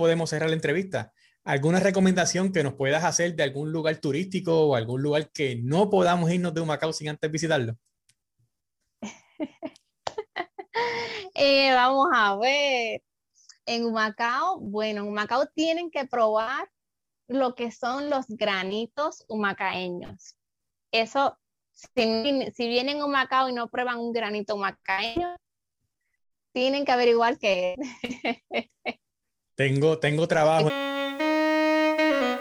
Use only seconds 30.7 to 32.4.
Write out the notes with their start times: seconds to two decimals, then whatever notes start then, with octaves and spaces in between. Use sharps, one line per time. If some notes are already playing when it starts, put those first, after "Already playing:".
Already playing: C#4
31.20 D#4
31.98 D#4
32.11 C#4
32.22 B3